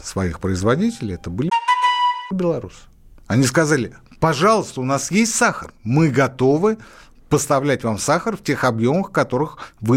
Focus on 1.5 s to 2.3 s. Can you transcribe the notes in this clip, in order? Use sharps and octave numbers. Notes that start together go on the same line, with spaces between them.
A#5
B5
B5